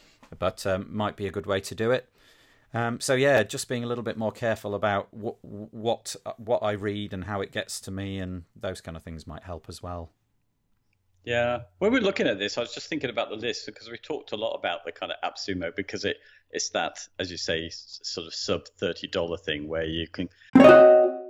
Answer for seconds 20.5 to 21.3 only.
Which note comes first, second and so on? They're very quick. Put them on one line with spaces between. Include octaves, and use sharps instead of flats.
C4 C#5 D#5 F#4